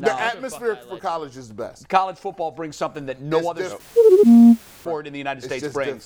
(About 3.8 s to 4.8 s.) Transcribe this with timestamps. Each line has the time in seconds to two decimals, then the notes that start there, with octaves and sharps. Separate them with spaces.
3.96 A#4
4.03 A4
4.10 F#4
4.17 G#4
4.24 A#3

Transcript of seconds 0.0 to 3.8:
No. The another atmosphere for legend. college is the best. College football brings something that no It's other different.